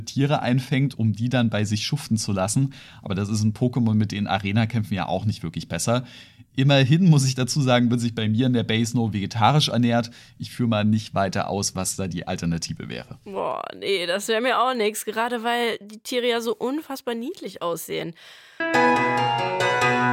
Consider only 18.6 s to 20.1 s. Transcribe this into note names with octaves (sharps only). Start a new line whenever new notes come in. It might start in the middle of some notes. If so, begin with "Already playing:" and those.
Already playing: E4
B3 G#5
B2
A#3
F#3
B2 F#5
B2